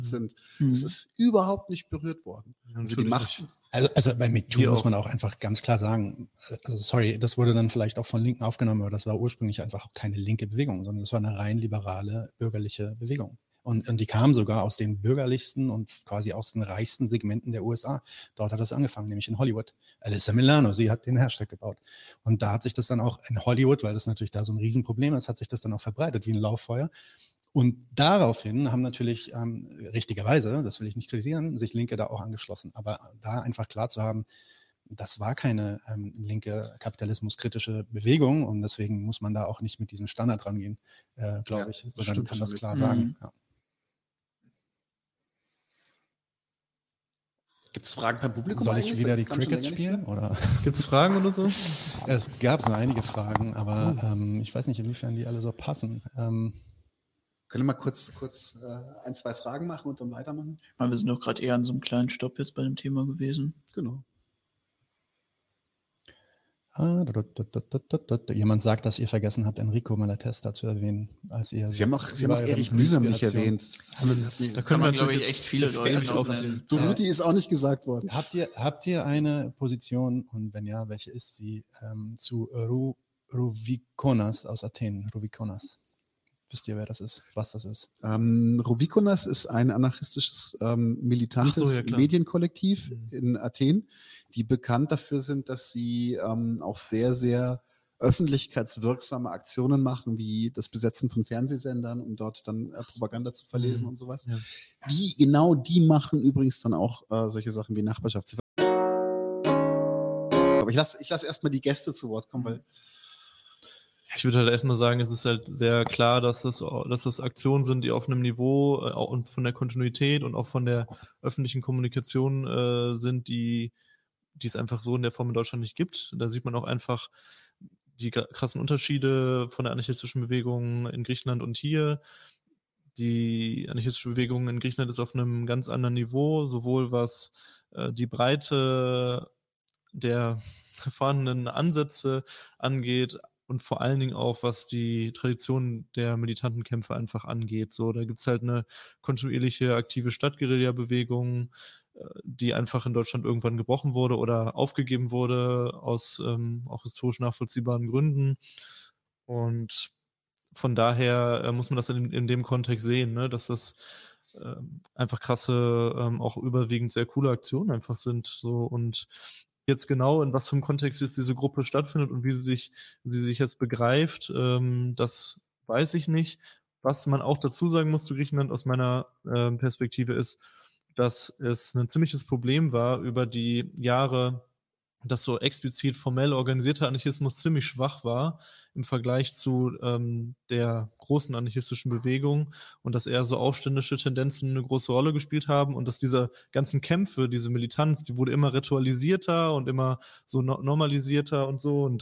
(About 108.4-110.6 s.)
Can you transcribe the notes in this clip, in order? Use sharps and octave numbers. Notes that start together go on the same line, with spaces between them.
F#3 A#3 D#4 F#4
D#3 G#3 C#4
C#3 F3 G#3 C#4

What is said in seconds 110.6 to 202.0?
Aber ich lasse ich lass erstmal die Gäste zu Wort kommen, weil ich würde halt erstmal sagen, es ist halt sehr klar, dass das, dass das Aktionen sind, die auf einem Niveau äh, und von der Kontinuität und auch von der öffentlichen Kommunikation äh, sind, die, die es einfach so in der Form in Deutschland nicht gibt. Da sieht man auch einfach die krassen Unterschiede von der anarchistischen Bewegung in Griechenland und hier. Die anarchistische Bewegung in Griechenland ist auf einem ganz anderen Niveau, sowohl was äh, die Breite der vorhandenen Ansätze angeht, und vor allen Dingen auch, was die Tradition der militanten Kämpfe einfach angeht. So, da gibt's halt eine kontinuierliche aktive Stadtguerilla-Bewegung, äh, die einfach in Deutschland irgendwann gebrochen wurde oder aufgegeben wurde aus ähm, auch historisch nachvollziehbaren Gründen. Und von daher äh, muss man das in, in dem Kontext sehen, ne, dass das äh, einfach krasse, ähm, auch überwiegend sehr coole Aktionen einfach sind. So und jetzt genau in was für einem Kontext jetzt diese Gruppe stattfindet und wie sie sich, sie sich jetzt begreift, ähm, das weiß ich nicht. Was man auch dazu sagen muss zu Griechenland aus meiner äh, Perspektive ist, dass es ein ziemliches Problem war über die Jahre dass so explizit formell organisierter Anarchismus ziemlich schwach war im Vergleich zu ähm, der großen anarchistischen Bewegung und dass eher so aufständische Tendenzen eine große Rolle gespielt haben und dass diese ganzen Kämpfe, diese Militanz, die wurde immer ritualisierter und immer so no normalisierter und so und